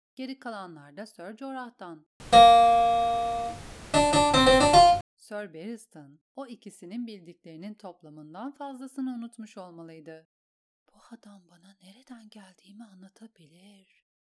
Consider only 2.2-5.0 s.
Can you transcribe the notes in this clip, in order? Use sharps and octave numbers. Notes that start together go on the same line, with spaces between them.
A#3
D4
D4
C4
C4
D4
F4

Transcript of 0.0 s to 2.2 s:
Geri kalanlar da Sir Jorah'tan.